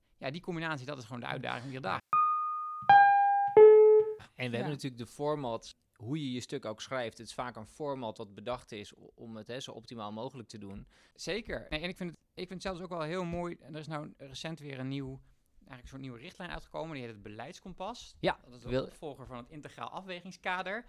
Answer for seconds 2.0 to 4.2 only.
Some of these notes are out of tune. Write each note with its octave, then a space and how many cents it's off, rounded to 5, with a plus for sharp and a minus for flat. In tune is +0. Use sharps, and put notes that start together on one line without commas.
D#6 -20
G5 +40
A4 -40